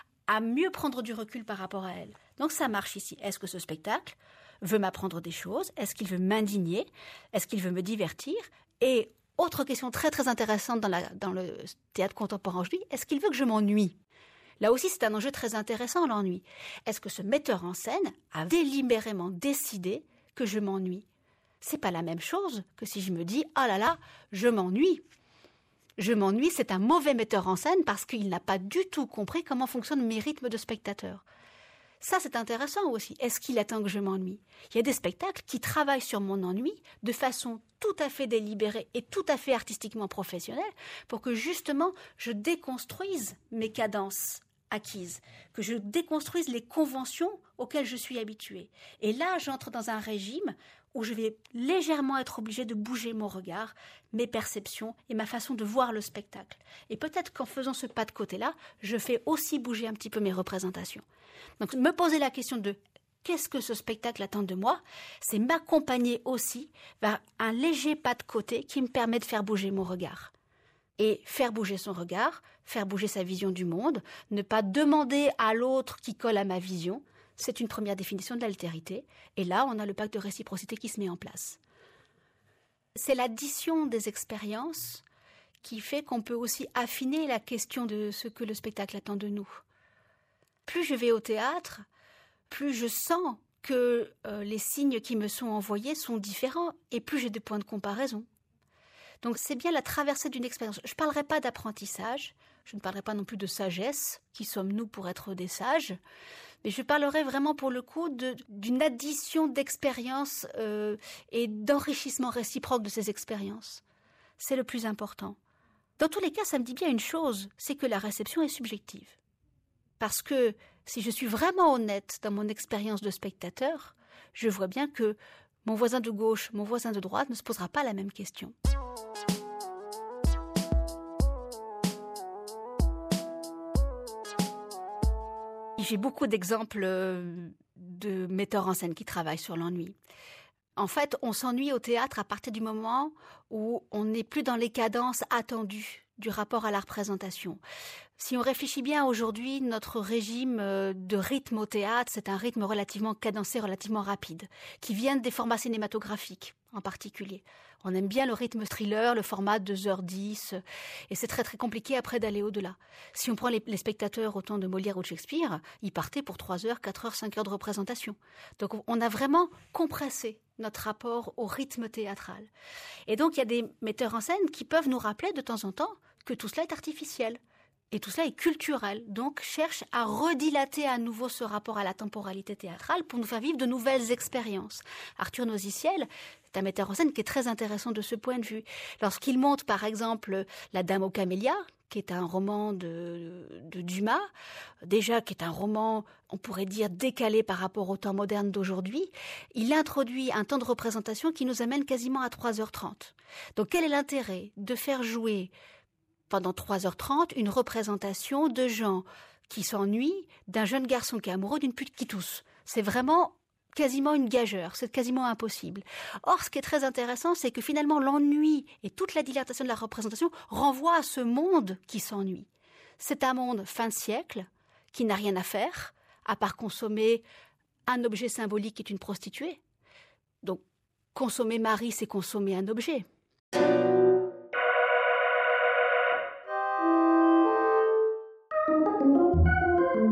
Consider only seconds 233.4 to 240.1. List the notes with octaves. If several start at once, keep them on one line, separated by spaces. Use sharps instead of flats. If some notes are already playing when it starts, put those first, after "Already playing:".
B2 F3 F#3 D4
B4 C#5 D#5 F5 F#5
G4 C5 D#5
E4
A4
D#5
D#4
G#4
C#4
F4
E2
F#5
F4
C5
A3